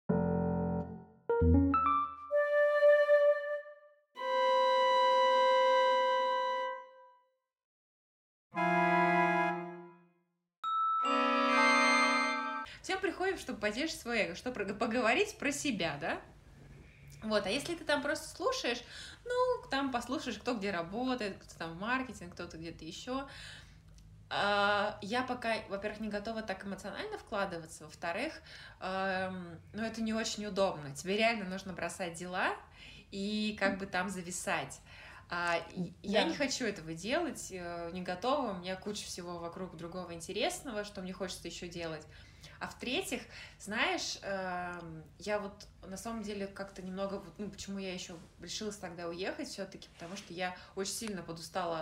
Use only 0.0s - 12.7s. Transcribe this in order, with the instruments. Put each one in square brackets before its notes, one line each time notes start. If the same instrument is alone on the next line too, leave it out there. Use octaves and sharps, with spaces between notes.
[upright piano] F1
[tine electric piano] A#4
E2
C#4
E6
D6
[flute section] D5
[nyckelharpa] C5 B5
[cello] F3 [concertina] E4 F5 G#5 [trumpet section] B5
[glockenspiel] E6
[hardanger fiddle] B3 C#4 [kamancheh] D#5 D6 [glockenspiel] F7
[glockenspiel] A5 G6 [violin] C7